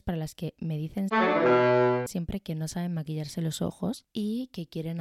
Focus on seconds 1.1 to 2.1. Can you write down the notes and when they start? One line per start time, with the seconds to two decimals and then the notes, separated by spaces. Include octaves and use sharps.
1.12 A3
1.19 F#3
1.27 D4
1.35 E3
1.43 B2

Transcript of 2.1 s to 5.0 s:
siempre que no saben maquillarse los ojos y que quieren